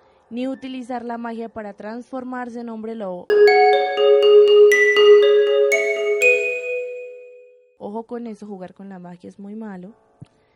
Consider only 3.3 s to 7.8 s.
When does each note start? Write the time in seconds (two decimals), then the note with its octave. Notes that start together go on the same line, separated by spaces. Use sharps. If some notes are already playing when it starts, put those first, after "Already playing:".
Already playing: G#4 G#6
3.48 F#5
3.73 C#5
3.97 G#4
4.23 G#4
4.48 G#4
4.72 G#4 B6
4.96 G#4
5.23 C#5
5.47 G#4
5.72 E5 C#7
5.96 G#4
6.21 B4 D#7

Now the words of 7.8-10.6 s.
Ojo con eso, jugar con la magia es muy malo.